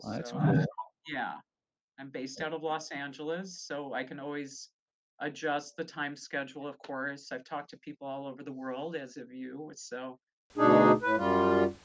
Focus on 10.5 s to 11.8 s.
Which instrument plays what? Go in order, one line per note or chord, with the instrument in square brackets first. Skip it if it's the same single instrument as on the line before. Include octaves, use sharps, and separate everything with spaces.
[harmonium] D2 B2 D4 D#4 G#4
A2 B4
F#2 G3 F4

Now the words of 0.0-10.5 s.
Oh, that's so cool. yeah, I'm based out of Los Angeles, so I can always adjust the time schedule. Of course, I've talked to people all over the world, as of you, so